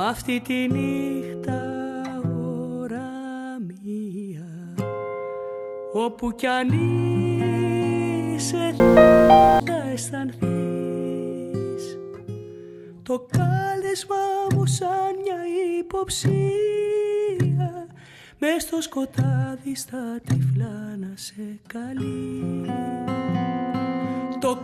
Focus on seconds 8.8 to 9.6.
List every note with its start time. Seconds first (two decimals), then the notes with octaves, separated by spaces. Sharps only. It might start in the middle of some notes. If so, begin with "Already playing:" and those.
Already playing: A#2 F3 A#3 C5
8.97 D#5
9.30 G5